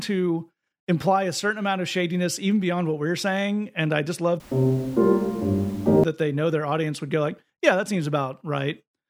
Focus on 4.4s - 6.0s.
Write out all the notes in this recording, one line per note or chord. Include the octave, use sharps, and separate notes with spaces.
C3
G3 A#3 F4
G2
D#3 A#3 D#4 G4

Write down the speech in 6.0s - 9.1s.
that they know their audience would go like, yeah, that seems about right.